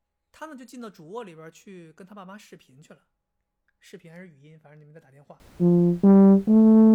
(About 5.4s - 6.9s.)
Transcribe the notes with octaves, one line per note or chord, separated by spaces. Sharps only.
F3
G3
A3